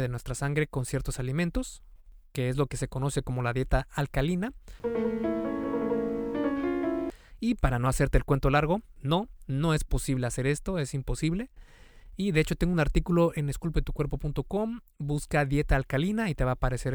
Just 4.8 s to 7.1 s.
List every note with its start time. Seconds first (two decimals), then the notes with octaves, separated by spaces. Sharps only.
4.84 A#3
4.95 A3
5.04 A#3
5.24 E4
5.45 C#4
5.63 C#4
5.73 A#3
5.81 A3
5.90 A#3
6.35 D4
6.44 C#4
6.63 F4
6.83 E4